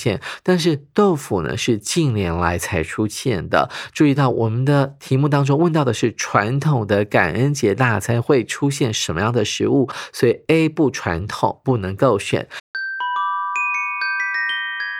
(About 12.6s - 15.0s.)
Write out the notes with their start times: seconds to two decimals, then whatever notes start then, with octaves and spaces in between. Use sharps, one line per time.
12.75 G6
13.00 B5
13.16 D6
13.56 D#7
13.74 C#7
14.02 G6
14.20 B6
14.34 A#6
14.49 G7
14.80 G#6